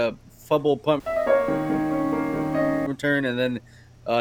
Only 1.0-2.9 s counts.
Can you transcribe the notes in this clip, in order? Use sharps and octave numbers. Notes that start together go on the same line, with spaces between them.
E5
D#5
A#3 C#5
D#3
D#3
C#4
A#3
D#3
C#4 D#5